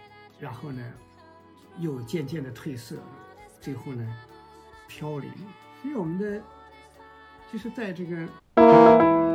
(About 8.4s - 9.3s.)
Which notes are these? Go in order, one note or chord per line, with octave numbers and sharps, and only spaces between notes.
A#3 E4
E3
E4
E4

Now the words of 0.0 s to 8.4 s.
然后呢又渐渐的褪色，最后呢飘零。所以我们的就是在这个